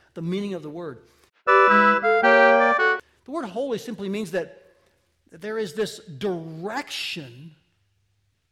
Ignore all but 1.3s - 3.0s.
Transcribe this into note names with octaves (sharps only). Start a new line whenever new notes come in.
G4 B4 D5 E6
G#3 E4
A4 F5
A#3 G4 C#5 G5
D5
F#4 A4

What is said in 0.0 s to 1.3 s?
the meaning of the word.